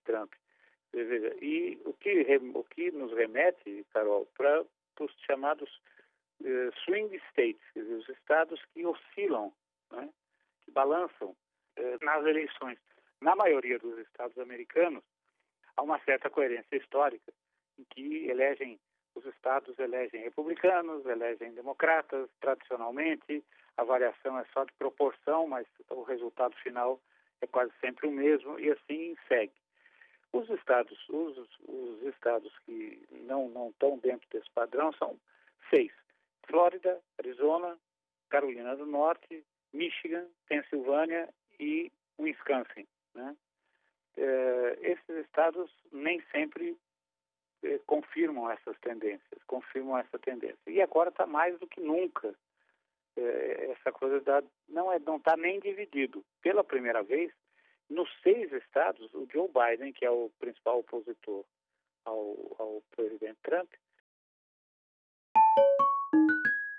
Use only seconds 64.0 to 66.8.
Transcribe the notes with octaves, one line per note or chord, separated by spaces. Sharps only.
A5
C#5
C#6
D#4
F#6
G#6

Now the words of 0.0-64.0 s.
Trump. E o que, o que nos remete, Carol, para os chamados eh, swing states, os estados que oscilam, né, que balançam nas eleições na maioria dos estados americanos, há uma certa coerência histórica, em que elegem, os estados elegem republicanos, elegem democratas, tradicionalmente, a variação é só de proporção, mas o resultado final é quase sempre o mesmo, e assim segue. Os estados, os, os estados que não, não estão dentro desse padrão são seis. Flórida, Arizona, Carolina do Norte, Michigan, Pensilvânia e Wisconsin. Né? É, esses estados nem sempre é, confirmam essas tendências, confirmam essa tendência. E agora está mais do que nunca é, essa coisa da não é não está nem dividido. Pela primeira vez, nos seis estados, o Joe Biden, que é o principal opositor ao, ao presidente Trump,